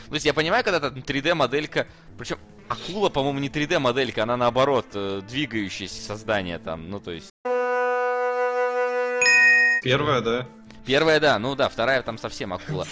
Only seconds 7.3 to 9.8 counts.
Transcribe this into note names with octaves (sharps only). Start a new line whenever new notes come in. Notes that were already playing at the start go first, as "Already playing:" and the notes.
B3
A#6 D#7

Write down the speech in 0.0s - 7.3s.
То есть я понимаю, когда там 3D-моделька... Причем акула, по-моему, не 3D-моделька, она наоборот, э, двигающееся создание там, ну то есть...